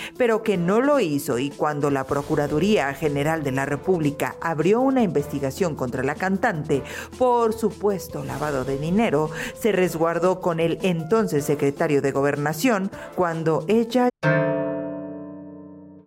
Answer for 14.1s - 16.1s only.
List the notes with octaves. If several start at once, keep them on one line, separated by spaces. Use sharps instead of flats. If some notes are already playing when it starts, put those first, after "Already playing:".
F#2 D3 D#3 A4 C5 E5